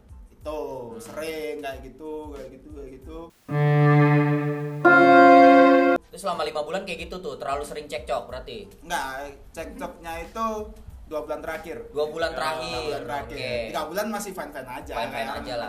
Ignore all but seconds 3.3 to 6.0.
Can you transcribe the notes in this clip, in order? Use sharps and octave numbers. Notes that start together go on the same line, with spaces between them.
D3
C#4 F4 C5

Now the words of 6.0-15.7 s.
Terus selama lima bulan kayak gitu tuh, terlalu sering cekcok berarti. Enggak, cekcoknya itu dua bulan terakhir. Dua bulan Ya, terakhir. Tiga bulan terakhir. Oke. Tiga bulan masih fine fine aja. Fine-fine Kayak aja lah.